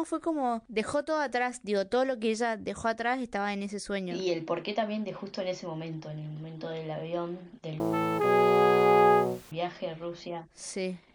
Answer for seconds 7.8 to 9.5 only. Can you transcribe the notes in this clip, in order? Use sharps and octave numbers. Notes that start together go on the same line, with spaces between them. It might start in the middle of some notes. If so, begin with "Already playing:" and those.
Already playing: A2 E3
A4
B2 F#3 G#4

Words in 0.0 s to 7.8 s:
Fue como, dejó todo atrás, digo, todo lo que ella dejó atrás estaba en ese sueño. Y el porqué también de justo en ese momento, en el momento del avión, del